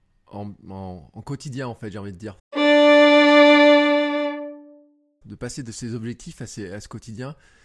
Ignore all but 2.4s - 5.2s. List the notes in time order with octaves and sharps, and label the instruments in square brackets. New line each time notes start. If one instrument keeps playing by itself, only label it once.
[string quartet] D4 D5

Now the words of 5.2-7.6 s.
De passer de ces objectifs à, ces, à ce quotidien